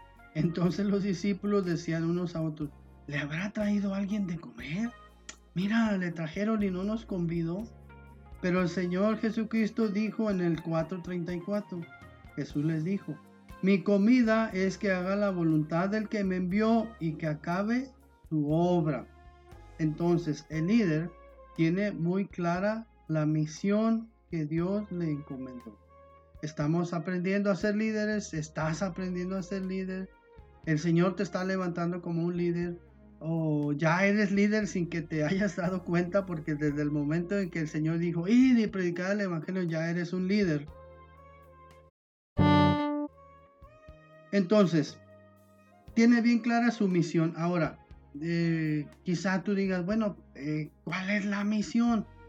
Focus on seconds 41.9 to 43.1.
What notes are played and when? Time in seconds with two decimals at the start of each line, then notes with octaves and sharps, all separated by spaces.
42.38 F#2 D3 F#3 D4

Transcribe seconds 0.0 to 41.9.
Entonces los discípulos decían unos a otros, ¿le habrá traído alguien de comer? Mira, le trajeron y no nos convidó. Pero el Señor Jesucristo dijo en el 4:34, Jesús les dijo, mi comida es que haga la voluntad del que me envió y que acabe su obra. Entonces el líder tiene muy clara la misión que Dios le encomendó. Estamos aprendiendo a ser líderes, estás aprendiendo a ser líder. El Señor te está levantando como un líder o ya eres líder sin que te hayas dado cuenta porque desde el momento en que el Señor dijo, y y predicar el Evangelio, ya eres un líder.